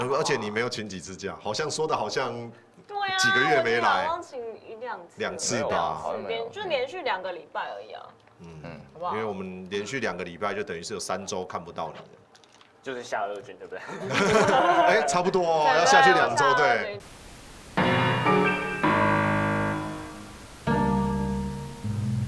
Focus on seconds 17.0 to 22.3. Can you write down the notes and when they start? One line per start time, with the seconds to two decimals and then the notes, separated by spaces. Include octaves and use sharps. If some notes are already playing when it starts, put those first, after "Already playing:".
17.77 G#1 F2 B2
18.25 D3 F#3 G#4 D6 D7
18.45 G6 D7 E7
18.83 G#1 D#3 B5
20.67 C#2 G3 A#3 D4
21.84 B1 G#2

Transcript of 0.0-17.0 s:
而且你没有请几次假，好像说的好像对啊，几个月没来我好像请一两次，两次吧连就连续两个礼拜而已啊，嗯，好不好因为？我们连续两个礼拜就等于是有三周看不到你了。就是夏二军，对不对？哎，差不多哦，要下去两周对。